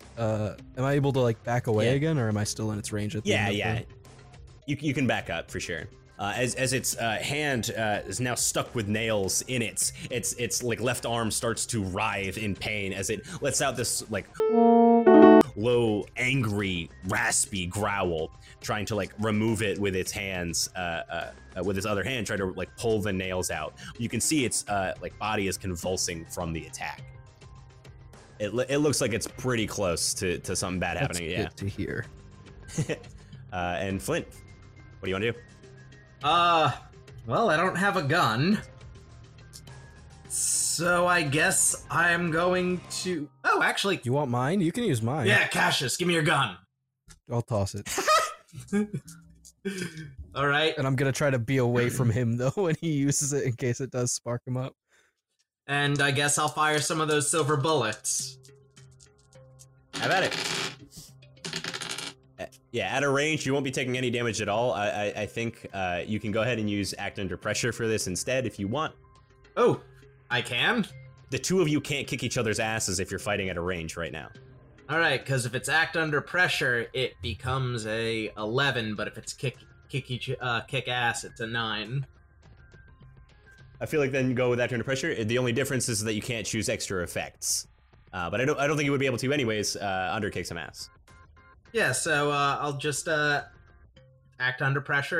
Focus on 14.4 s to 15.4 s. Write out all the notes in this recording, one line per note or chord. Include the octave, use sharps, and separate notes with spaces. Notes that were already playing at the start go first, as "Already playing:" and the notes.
Already playing: A4
A#3
A3 F#4
D#4
F#4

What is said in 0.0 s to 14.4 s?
Uh, am I able to like back away Yeah. again, or am I still in its range at the yeah, end of yeah. the- You, you can back up for sure. Uh, as, as its uh, hand uh, is now stuck with nails in its its its like left arm starts to writhe in pain as it lets out this like